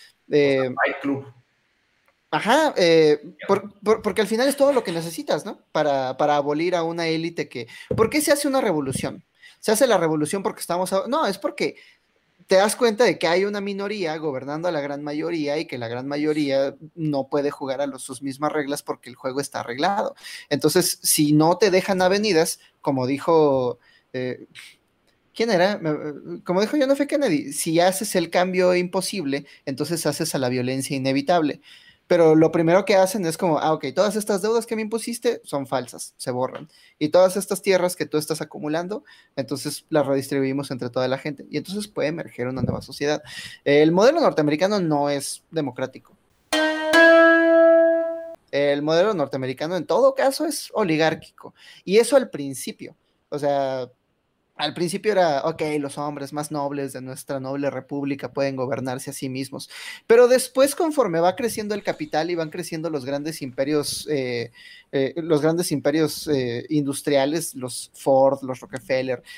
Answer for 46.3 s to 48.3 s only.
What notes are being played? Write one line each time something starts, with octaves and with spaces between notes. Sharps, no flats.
D#4
E4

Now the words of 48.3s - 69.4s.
El modelo norteamericano en todo caso es oligárquico. Y eso al principio. O sea, al principio era, ok, los hombres más nobles de nuestra noble república pueden gobernarse a sí mismos, pero después conforme va creciendo el capital y van creciendo los grandes imperios, eh, eh, los grandes imperios eh, industriales, los Ford, los Rockefeller,